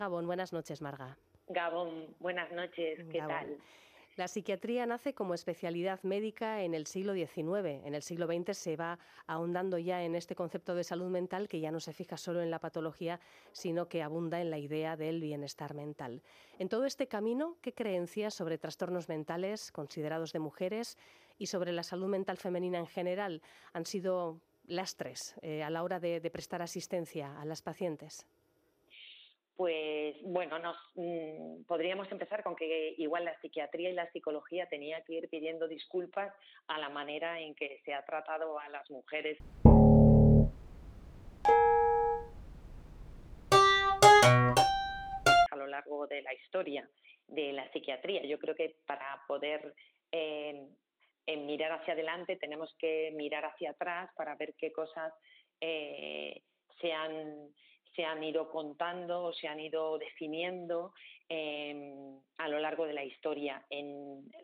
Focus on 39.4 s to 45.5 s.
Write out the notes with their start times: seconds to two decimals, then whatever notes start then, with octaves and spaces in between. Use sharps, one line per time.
39.65 D1
41.45 A#4 G#5
43.52 G4
44.02 G#4
44.22 B2
44.57 G5
45.26 F5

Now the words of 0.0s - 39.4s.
Gabón, buenas noches Marga. Gabón, buenas noches, ¿qué tal? La psiquiatría nace como especialidad médica en el siglo XIX. En el siglo XX se va ahondando ya en este concepto de salud mental que ya no se fija solo en la patología, sino que abunda en la idea del bienestar mental. En todo este camino, ¿qué creencias sobre trastornos mentales considerados de mujeres y sobre la salud mental femenina en general han sido lastres eh, a la hora de prestar asistencia a las pacientes? Pues bueno, nos mm, podríamos empezar con que igual la psiquiatría y la psicología tenía que ir pidiendo disculpas a la manera en que se ha tratado a las mujeres